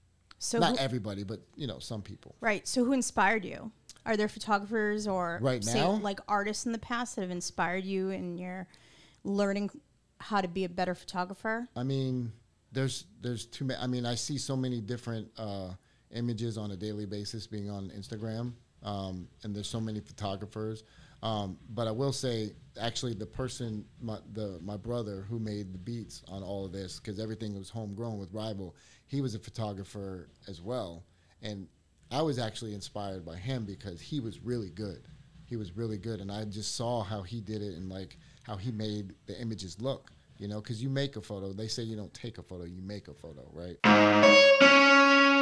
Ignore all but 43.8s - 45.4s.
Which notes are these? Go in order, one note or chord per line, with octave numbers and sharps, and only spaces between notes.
G#2
C#5
C#4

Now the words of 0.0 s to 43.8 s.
So not who, everybody, but you know, some people. Right. So who inspired you? Are there photographers or right say, now? like artists in the past that have inspired you in your learning how to be a better photographer? I mean, there's there's too many. I mean, I see so many different uh, images on a daily basis being on Instagram. Um, and there's so many photographers. Um, but I will say, actually, the person, my, the, my brother who made the beats on all of this, because everything was homegrown with Rival, he was a photographer as well. And I was actually inspired by him because he was really good. He was really good. And I just saw how he did it and like how he made the images look, you know, because you make a photo. They say you don't take a photo, you make a photo, right?